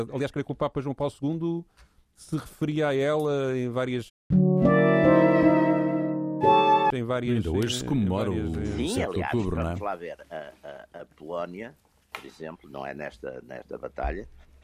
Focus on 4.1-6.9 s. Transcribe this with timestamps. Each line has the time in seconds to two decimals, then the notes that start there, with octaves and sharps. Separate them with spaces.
4.30 D3 F#3
4.62 A#3 C#4 E4 D5 E5
5.04 D#4 C5
5.43 D#4
6.43 G4 A4 C#5 A5